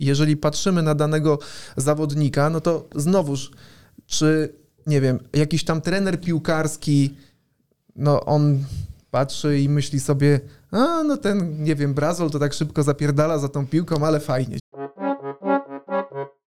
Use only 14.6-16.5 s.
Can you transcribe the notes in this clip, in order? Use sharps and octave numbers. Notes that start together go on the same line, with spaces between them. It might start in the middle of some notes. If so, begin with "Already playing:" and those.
C#3
G3 C#4
C#3
G3 C#4
C#3
G3 C#4
C#3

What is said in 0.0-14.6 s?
Jeżeli patrzymy na danego zawodnika, no to znowuż, czy nie wiem, jakiś tam trener piłkarski, no on patrzy i myśli sobie, a no ten, nie wiem, Brazol to tak szybko zapierdala za tą piłką, ale fajnie,